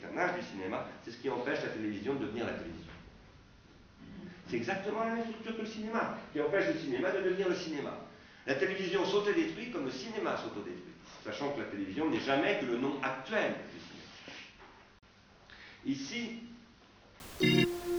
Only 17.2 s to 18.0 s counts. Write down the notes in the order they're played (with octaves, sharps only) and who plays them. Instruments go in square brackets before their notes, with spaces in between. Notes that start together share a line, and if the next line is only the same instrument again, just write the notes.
[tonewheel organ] C#3 F3 A#3 D#4 F#4 [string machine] F4